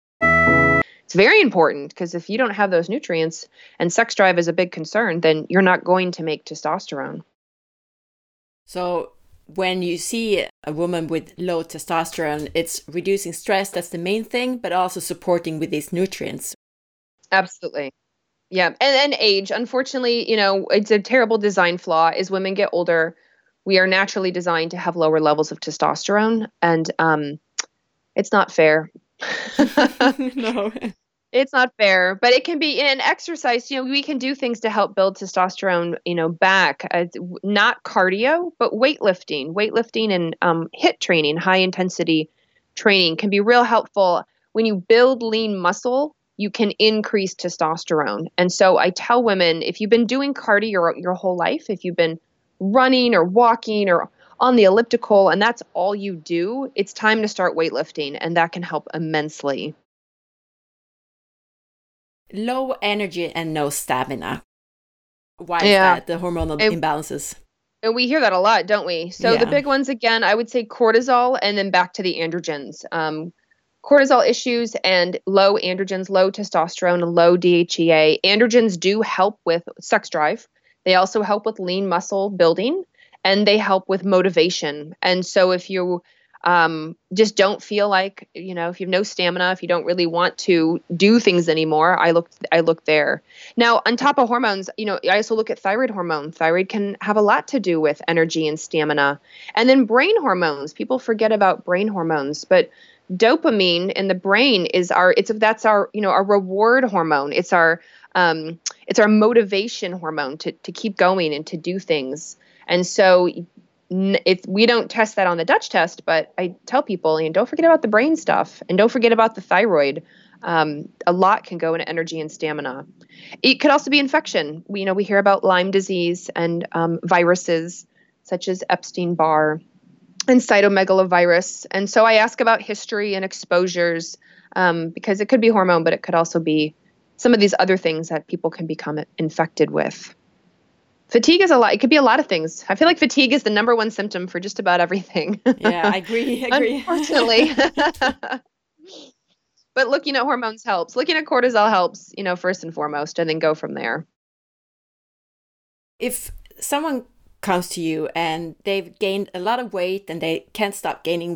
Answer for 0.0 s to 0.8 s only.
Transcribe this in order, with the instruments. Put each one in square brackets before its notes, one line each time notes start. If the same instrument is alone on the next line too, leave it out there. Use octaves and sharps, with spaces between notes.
[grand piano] E2 [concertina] E5
[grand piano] C#3 E3 B3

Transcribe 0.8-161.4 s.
it's very important because if you don't have those nutrients and sex drive is a big concern, then you're not going to make testosterone. So, when you see a woman with low testosterone, it's reducing stress, that's the main thing, but also supporting with these nutrients. Absolutely. Yeah, and and age. Unfortunately, you know, it's a terrible design flaw. As women get older, we are naturally designed to have lower levels of testosterone, and um, it's not fair. no, it's not fair. But it can be in an exercise. You know, we can do things to help build testosterone. You know, back. Uh, not cardio, but weightlifting, weightlifting, and um, HIIT training, high intensity training, can be real helpful when you build lean muscle you can increase testosterone. And so I tell women if you've been doing cardio your, your whole life, if you've been running or walking or on the elliptical and that's all you do, it's time to start weightlifting and that can help immensely. Low energy and no stamina. Why yeah. is that? The hormonal it, imbalances. And we hear that a lot, don't we? So yeah. the big ones again, I would say cortisol and then back to the androgens. Um, cortisol issues and low androgens, low testosterone, low DHEA. Androgens do help with sex drive. They also help with lean muscle building and they help with motivation. And so if you um, just don't feel like you know if you have no stamina if you don't really want to do things anymore i look i look there now on top of hormones you know i also look at thyroid hormone thyroid can have a lot to do with energy and stamina and then brain hormones people forget about brain hormones but dopamine in the brain is our it's that's our you know our reward hormone it's our um, it's our motivation hormone to to keep going and to do things and so if we don't test that on the Dutch test, but I tell people, you know, don't forget about the brain stuff and don't forget about the thyroid. Um, a lot can go into energy and stamina. It could also be infection. We you know we hear about Lyme disease and um, viruses such as Epstein Barr and cytomegalovirus. And so I ask about history and exposures um, because it could be hormone, but it could also be some of these other things that people can become infected with. Fatigue is a lot. It could be a lot of things. I feel like fatigue is the number one symptom for just about everything. yeah, I agree. I agree. Unfortunately. but looking at hormones helps. Looking at cortisol helps, you know, first and foremost, and then go from there. If someone comes to you and they've gained a lot of weight and they can't stop gaining